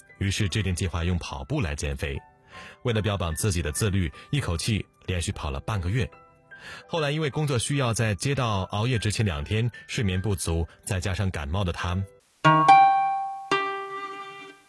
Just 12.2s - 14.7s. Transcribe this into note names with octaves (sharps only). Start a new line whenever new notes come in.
D#3
G5
G4